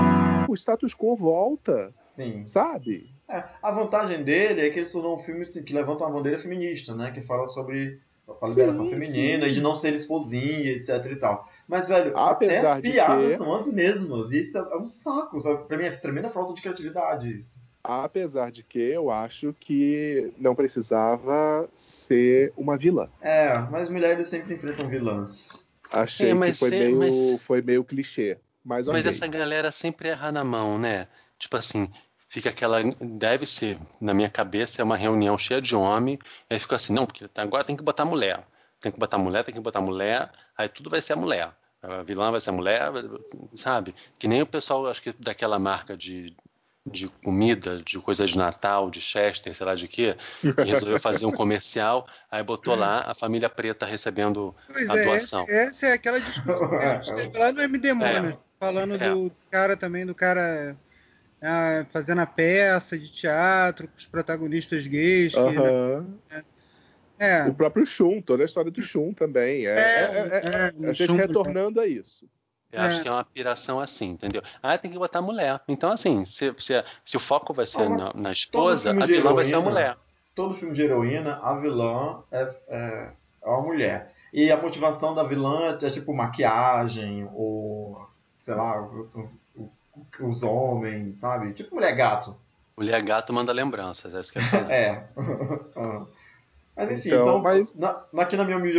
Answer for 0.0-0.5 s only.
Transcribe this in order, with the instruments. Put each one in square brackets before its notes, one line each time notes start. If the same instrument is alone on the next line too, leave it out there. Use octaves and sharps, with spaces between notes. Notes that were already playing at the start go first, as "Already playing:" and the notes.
Already playing: [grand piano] F#2 E3 B3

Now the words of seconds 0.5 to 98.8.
o status quo volta, Sim. sabe? É, a vantagem dele é que ele tornou um filme assim, que levanta uma bandeira feminista, né? Que fala sobre a liberação Sim, feminina sim. e de não ser esposinha, etc e tal. Mas, velho, até Apesar as de piadas que- são as mesmas. E isso é um saco, sabe? Pra mim é tremenda falta de criatividade isso. Apesar de que eu acho que não precisava ser uma vilã. É, mas mulheres sempre enfrentam vilãs. Achei É, mas que foi, é- meio, mas- foi meio clichê. Mas, Mas essa galera sempre erra na mão, né? Tipo assim, fica aquela. Deve ser, na minha cabeça, é uma reunião cheia de homem. Aí fica assim, não, porque agora tem que botar mulher. Tem que botar mulher, tem que botar mulher. Aí tudo vai ser a mulher. A vilã vai ser a mulher, sabe? Que nem o pessoal, acho que daquela marca de, de comida, de coisa de Natal, de Chester, sei lá de quê, que resolveu fazer um comercial, aí botou lá a família preta recebendo Pois a é, doação. essa, essa é aquela discussão que a gente teve lá no MD Monas, falando É. do cara também, do cara ah, fazendo a peça de teatro com os protagonistas gays. que- Aham. é, O próprio Shun, toda a história do Shun também. É, é, é- é- é, a gente chumbo, retornando a isso. Eu acho É. que é uma piração assim, entendeu? Ah, tem que botar mulher. Então, assim, se, se, se o foco vai ser Ah, na, na esposa, a vilã vai ser a mulher. Todo filme de heroína, a vilã é, é, é uma mulher. E a motivação da vilã é, tipo maquiagem, ou sei lá, o- o- o- os homens, sabe? Tipo mulher gato. Mulher gato manda lembranças, é isso que eu ia falar. É. Ah. Mas enfim, Então, então, mas- na- aqui na minha humilde